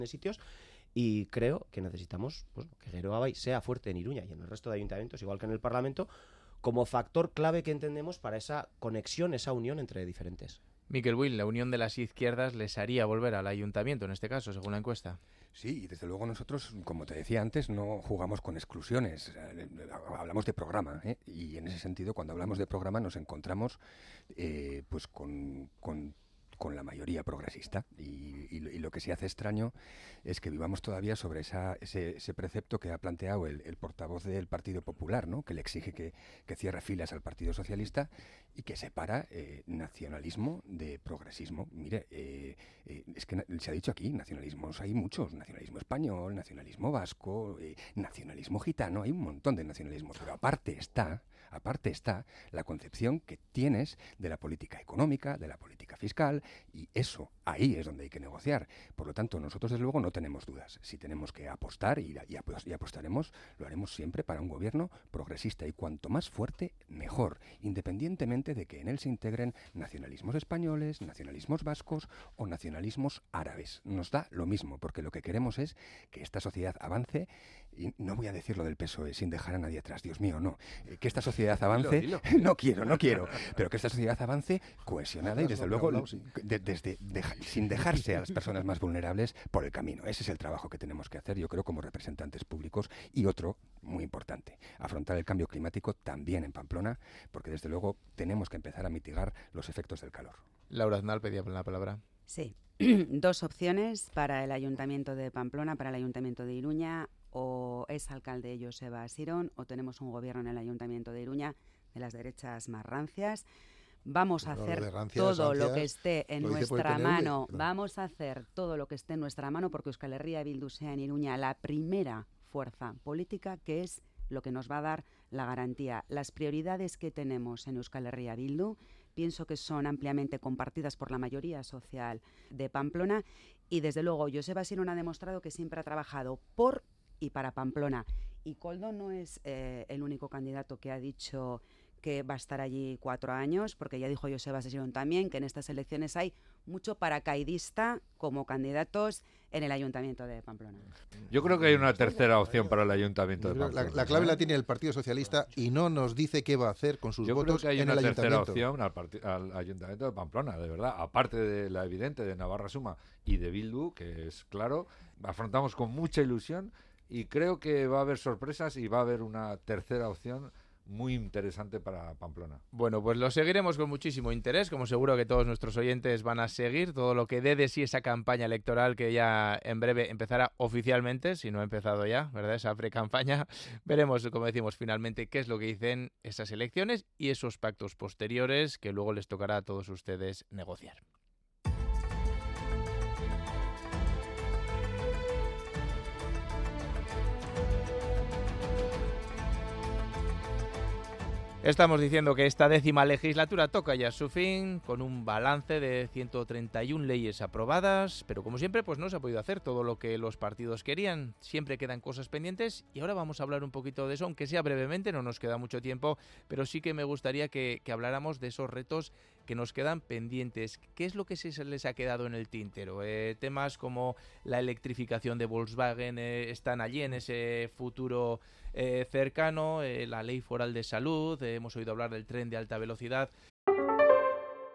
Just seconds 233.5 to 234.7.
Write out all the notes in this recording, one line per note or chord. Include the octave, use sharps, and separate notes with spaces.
G4
C#4
A4
D5
C5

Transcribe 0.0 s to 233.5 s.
de sitios, y creo que necesitamos pues, que Geroabay sea fuerte en Iruña y en el resto de ayuntamientos, igual que en el Parlamento, como factor clave que entendemos para esa conexión, esa unión entre diferentes. Miquel Will, la unión de las izquierdas les haría volver al ayuntamiento, en este caso, según la encuesta. Sí, y desde luego nosotros, como te decía antes, no jugamos con exclusiones. Eh, Hablamos de programa, ¿eh? y en ese sentido, cuando hablamos de programa, nos encontramos eh, pues con, con con la mayoría progresista y, lo que se hace extraño es que vivamos todavía sobre esa, ese, ese, precepto que ha planteado el, portavoz del Partido Popular, ¿no? que le exige que, cierre filas al Partido Socialista y que separa eh, nacionalismo de progresismo. Mire, eh, eh, es que se ha dicho aquí, nacionalismos hay muchos, nacionalismo español, nacionalismo vasco, nacionalismo gitano, hay un montón de nacionalismos, pero aparte está, aparte está la concepción que tienes de la política económica, de la política fiscal, y eso, ahí es donde hay que negociar. Por lo tanto, nosotros desde luego no tenemos dudas. Si tenemos que apostar, y, y, y, apostaremos, lo haremos siempre para un gobierno progresista y cuanto más fuerte, mejor, independientemente de que en él se integren nacionalismos españoles, nacionalismos vascos o nacionalismos árabes. Nos da lo mismo, porque lo que queremos es que esta sociedad avance, y no voy a decir lo del PSOE sin dejar a nadie atrás, Dios mío, no, eh, que esta sociedad avance, no quiero, no quiero, pero que esta sociedad avance cohesionada y desde luego de, desde, de, sin dejarse a las personas más vulnerables por el camino. Ese es el trabajo que tenemos que hacer, yo creo, como representantes públicos. Y otro, muy importante, afrontar el cambio climático también en Pamplona, porque desde luego tenemos que empezar a mitigar los efectos del calor. Laura Aznal pedía la palabra. Sí, dos opciones para el Ayuntamiento de Pamplona, para el Ayuntamiento de Iruña, o es alcalde Joseba Sirón, o tenemos un gobierno en el Ayuntamiento de Iruña de las derechas más rancias. Vamos a hacer todo lo que esté en nuestra mano. claro. Vamos a hacer todo lo que esté en nuestra mano porque Euskal Herria Bildu sea en Iruña la primera fuerza política que es lo que nos va a dar la garantía. Las prioridades que tenemos en Euskal Herria Bildu pienso que son ampliamente compartidas por la mayoría social de Pamplona y desde luego Joseba Sirón ha demostrado que siempre ha trabajado por y para Pamplona. Y Coldo no es eh, el único candidato que ha dicho que va a estar allí cuatro años, porque ya dijo Joseba Sirón también que en estas elecciones hay mucho paracaidista como candidatos en el Ayuntamiento de Pamplona. Yo creo que hay una tercera opción para el Ayuntamiento de creo que la, Pamplona. la clave ¿eh? la tiene el Partido Socialista y no nos dice qué va a hacer con sus Yo creo votos que hay en una el tercera ayuntamiento. opción al, parti- al Ayuntamiento de Pamplona, de verdad. Aparte de la evidente de Navarra Suma y de Bildu, que es claro, afrontamos con mucha ilusión y creo que va a haber sorpresas y va a haber una tercera opción muy interesante para Pamplona. Bueno, pues lo seguiremos con muchísimo interés, como seguro que todos nuestros oyentes van a seguir todo lo que dé de sí esa campaña electoral que ya en breve empezará oficialmente, si no ha empezado ya, ¿verdad? Esa pre-campaña. Veremos, como decimos, finalmente qué es lo que dicen esas elecciones y esos pactos posteriores que luego les tocará a todos ustedes negociar. Estamos diciendo que esta décima legislatura toca ya su fin con un balance de 131 leyes aprobadas, pero como siempre pues no se ha podido hacer todo lo que los partidos querían, siempre quedan cosas pendientes y ahora vamos a hablar un poquito de eso, aunque sea brevemente, no nos queda mucho tiempo, pero sí que me gustaría que, que habláramos de esos retos que nos quedan pendientes. ¿Qué es lo que se les ha quedado en el tintero? Eh, temas como la electrificación de Volkswagen eh, están allí en ese futuro eh, cercano, la ley foral de salud, hemos oído hablar del tren de alta velocidad.